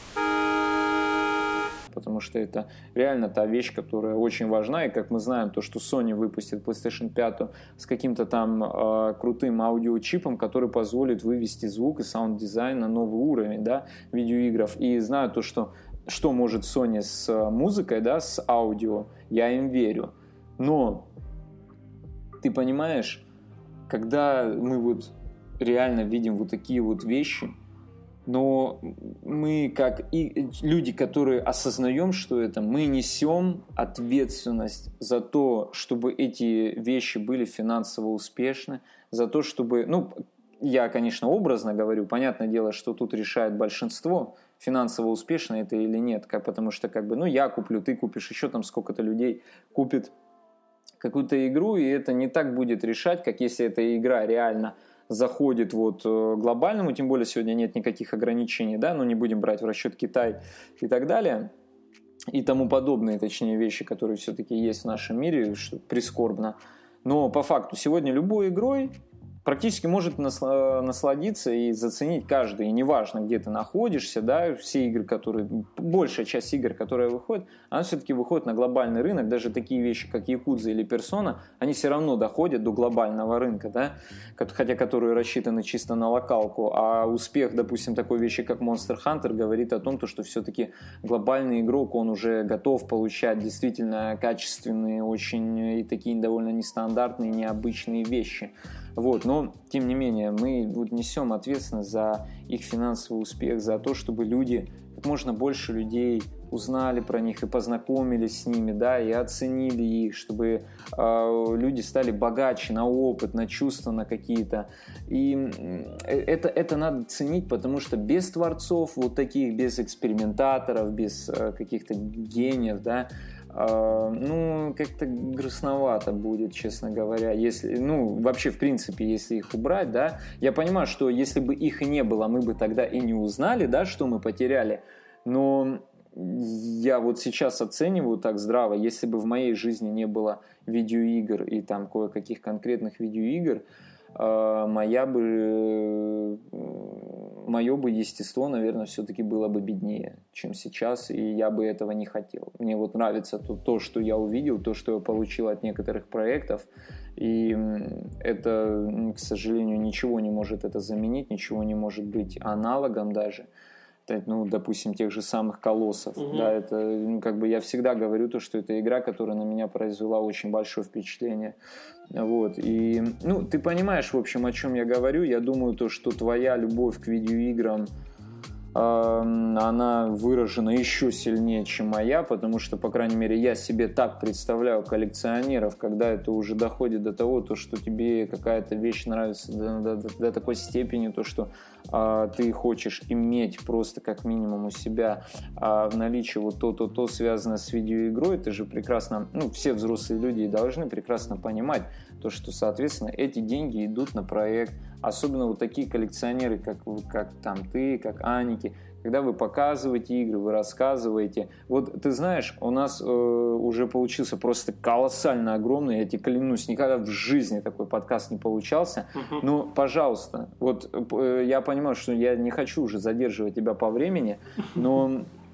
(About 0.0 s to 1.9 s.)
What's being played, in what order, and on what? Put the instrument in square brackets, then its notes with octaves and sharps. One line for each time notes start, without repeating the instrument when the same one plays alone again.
[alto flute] D#4 [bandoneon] G#4 A#4